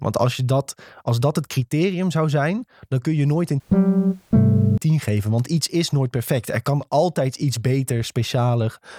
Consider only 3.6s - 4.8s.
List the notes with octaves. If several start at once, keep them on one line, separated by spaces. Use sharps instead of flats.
F#3 G3
G#2 C3 G3 A3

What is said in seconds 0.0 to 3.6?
Want als, je dat, als dat het criterium zou zijn, dan kun je nooit een